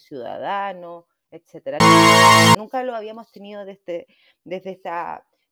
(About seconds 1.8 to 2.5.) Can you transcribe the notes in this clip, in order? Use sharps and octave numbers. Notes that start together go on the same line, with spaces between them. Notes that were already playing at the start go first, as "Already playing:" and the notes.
Already playing: A2 E3 A#5 C6 C#6
C6